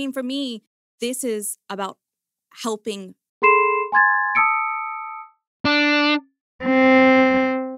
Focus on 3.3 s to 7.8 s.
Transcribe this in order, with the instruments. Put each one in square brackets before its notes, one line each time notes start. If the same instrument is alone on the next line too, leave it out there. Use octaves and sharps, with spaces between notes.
[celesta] G#4 A4 B5 C6 C7 E7
G#5 C6 G#6 A6
A5 D#6 E6 C#7 D7
[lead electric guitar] D4
[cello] C4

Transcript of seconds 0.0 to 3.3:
mean, for me, this is about helping